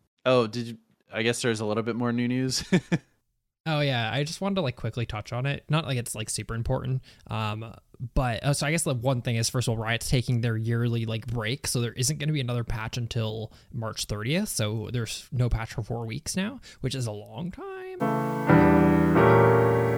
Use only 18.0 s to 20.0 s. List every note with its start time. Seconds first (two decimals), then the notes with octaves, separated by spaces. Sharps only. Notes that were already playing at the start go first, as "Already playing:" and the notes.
Already playing: C#3 E3 A3
18.47 E2 E3 G3 D4
19.15 A#2 A3 C#4 G4 A#4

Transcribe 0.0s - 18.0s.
oh, did you I guess there's a little bit more new news. Oh yeah, I just wanted to like quickly touch on it. Not like it's like super important. Um, but uh, so I guess the one thing is first of all, Riot's taking their yearly like break, so there isn't going to be another patch until March 30th. So there's no patch for four weeks now, which is a long time.